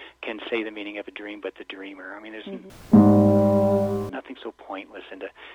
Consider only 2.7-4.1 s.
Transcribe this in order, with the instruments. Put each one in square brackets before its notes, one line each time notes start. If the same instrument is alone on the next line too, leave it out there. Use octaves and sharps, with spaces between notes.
[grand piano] G#2 [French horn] G3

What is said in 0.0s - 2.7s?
can say the meaning of a dream but the dreamer. I mean, there's mm-hmm.